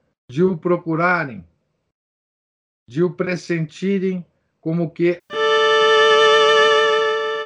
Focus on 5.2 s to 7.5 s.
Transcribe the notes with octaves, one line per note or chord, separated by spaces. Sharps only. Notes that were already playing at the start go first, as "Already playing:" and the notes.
A4 D5